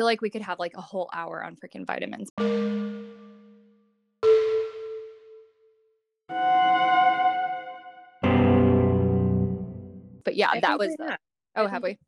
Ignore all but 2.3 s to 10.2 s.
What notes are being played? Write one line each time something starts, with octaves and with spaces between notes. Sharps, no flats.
G#3 A#4
A4
C5 F#5
B1 F#2 G3 B3 C5